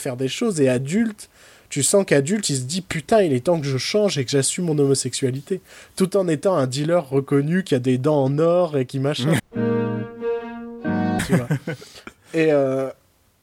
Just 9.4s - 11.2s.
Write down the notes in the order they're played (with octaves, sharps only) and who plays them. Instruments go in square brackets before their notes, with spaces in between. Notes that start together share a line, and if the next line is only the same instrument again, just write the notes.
[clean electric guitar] A#2 G#3 D#4 [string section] A#3
[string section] A#3
[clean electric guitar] G#2 F#3 A#3 D#4 [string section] F#4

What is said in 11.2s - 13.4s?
tu vois. Et, euh,